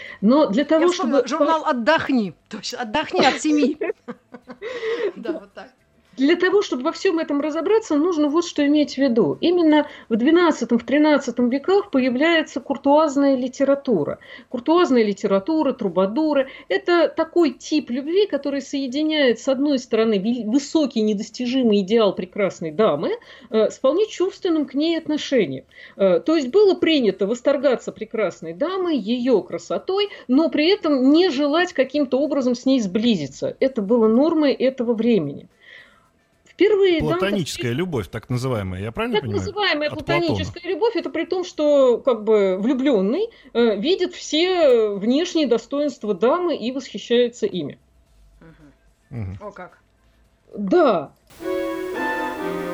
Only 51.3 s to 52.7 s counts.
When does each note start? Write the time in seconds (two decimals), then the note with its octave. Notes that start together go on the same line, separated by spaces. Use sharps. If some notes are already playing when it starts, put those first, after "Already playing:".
51.40 E4 F#4 C#5
51.93 C4 D#4 F4 B4 A5
52.36 F3 C4 D4 D#4 G4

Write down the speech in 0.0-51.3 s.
Но для того, Я чтобы... Журнал «Отдохни», то есть «Отдохни от семьи». Да, вот так. Для того, чтобы во всем этом разобраться, нужно вот что иметь в виду. Именно в XII-XIII веках появляется куртуазная литература. Куртуазная литература, трубадуры– это такой тип любви, который соединяет, с одной стороны, высокий недостижимый идеал прекрасной дамы э, с вполне чувственным к ней отношением. Э, то есть было принято восторгаться прекрасной дамой, ее красотой, но при этом не желать каким-то образом с ней сблизиться. Это было нормой этого времени. Впервые Платоническая Данте... любовь, так называемая, я правильно так понимаю? Так называемая От платоническая Платона. любовь, это при том, что как бы влюбленный э, видит все внешние достоинства дамы и восхищается ими. Угу. Угу. О как. Да.